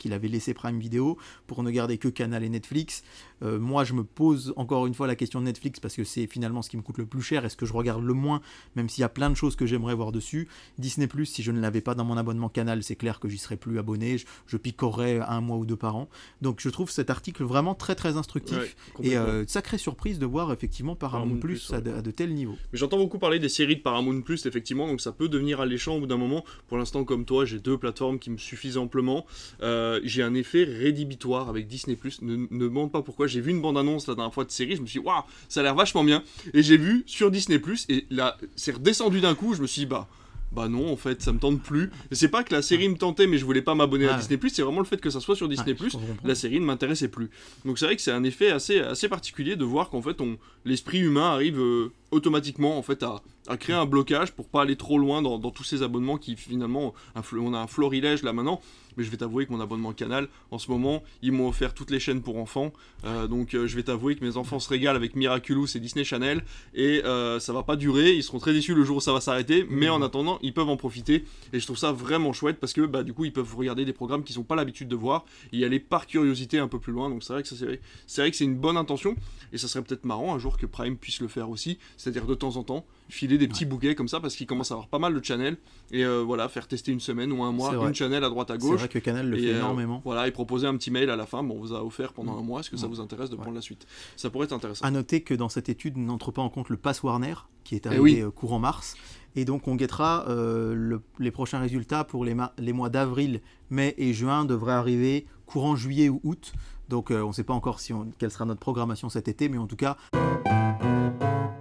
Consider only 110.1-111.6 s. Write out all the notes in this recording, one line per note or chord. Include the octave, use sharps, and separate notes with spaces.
D#2 C3 E3
A2 G5
D#2 B2
A2 C#3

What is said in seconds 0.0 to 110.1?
qu'il avait laissé Prime Video pour ne garder que Canal et Netflix. Euh, moi je me pose encore une fois la question de Netflix parce que c'est finalement ce qui me coûte le plus cher et ce que je regarde le moins même s'il y a plein de choses que j'aimerais voir dessus. Disney Plus si je ne l'avais pas dans mon abonnement Canal c'est clair que j'y serais plus abonné, je, je picorerais un mois ou deux par an. Donc je trouve cet article vraiment très très instructif. Ouais, Et euh, sacrée surprise de voir effectivement Paramount Plus, de, à de tels niveaux. Mais j'entends beaucoup parler des séries de Paramount Plus, effectivement, donc ça peut devenir alléchant au bout d'un moment. Pour l'instant, comme toi, j'ai deux plateformes qui me suffisent amplement. Euh, j'ai un effet rédhibitoire avec Disney Plus. Ne, ne demande pas pourquoi. J'ai vu une bande-annonce la dernière fois de série, je me suis dit, waouh, ça a l'air vachement bien. Et j'ai vu sur Disney Plus, et là, c'est redescendu d'un coup. Je me suis dit, bah. Bah non, en fait, ça me tente plus. C'est pas que la série me tentait, mais je voulais pas m'abonner Ah à ouais. Disney Plus. C'est vraiment le fait que ça soit sur Disney Plus. comprends. La série ne m'intéressait plus. Donc c'est vrai que c'est un effet assez, assez particulier de voir qu'en fait on, l'esprit humain arrive euh, automatiquement en fait à, à créer un blocage pour pas aller trop loin dans, dans tous ces abonnements qui finalement on a un florilège là maintenant. Mais je vais t'avouer que mon abonnement Canal, en ce moment, ils m'ont offert toutes les chaînes pour enfants. Euh, donc euh, je vais t'avouer que mes enfants se régalent avec Miraculous et Disney Channel. Et euh, ça va pas durer. Ils seront très déçus le jour où ça va s'arrêter. Mais en attendant, ils peuvent en profiter. Et je trouve ça vraiment chouette parce que bah, du coup, ils peuvent regarder des programmes qu'ils n'ont pas l'habitude de voir. Et y aller par curiosité un peu plus loin. Donc c'est vrai que ça, c'est c'est vrai que c'est une bonne intention. Et ça serait peut-être marrant un jour que Prime puisse le faire aussi. C'est-à-dire de temps en temps, filer des petits bouquets comme ça parce qu'ils commencent à avoir pas mal de channels. Et euh, voilà, faire tester une semaine ou un mois, C'est une channel à droite à C'est gauche. vrai que Canal le Et, fait euh, énormément. voilà, et proposer un petit mail à la fin. Bon, on vous a offert pendant un mois. Est-ce que ça vous intéresse de prendre la suite? Ça pourrait être intéressant. À noter que dans cette étude, on n'entre pas en compte le Pass Warner, qui est Eh arrivé oui. euh, courant mars. Et donc, on guettera euh, le- les prochains résultats pour les, les mois d'avril, mai et juin, devraient arriver courant juillet ou août. Donc, euh, on ne sait pas encore si on- quelle sera notre programmation cet été, mais en tout cas,